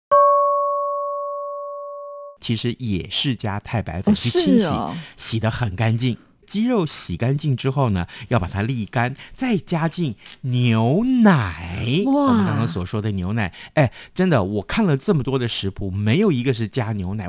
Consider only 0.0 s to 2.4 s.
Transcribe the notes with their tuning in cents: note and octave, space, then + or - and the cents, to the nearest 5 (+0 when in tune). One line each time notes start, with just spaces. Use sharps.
D5 -35 C#6 +0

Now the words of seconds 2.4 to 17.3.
其实也是加太白粉去清洗，洗的很干净。鸡肉洗干净之后呢，要把它沥干，再加进牛奶。哇，我们刚刚所说的牛奶，哎，真的，我看了这么多的食谱，没有一个是加牛奶。